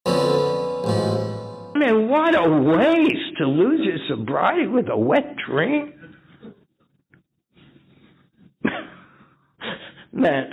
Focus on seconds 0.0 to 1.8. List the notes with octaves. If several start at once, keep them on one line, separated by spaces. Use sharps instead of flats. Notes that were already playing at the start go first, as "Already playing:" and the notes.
F2 D3 F3 B3 C#4
A1 G#2 F3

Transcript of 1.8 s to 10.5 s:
mean, what a waste to lose your sobriety with a wet dream. Man,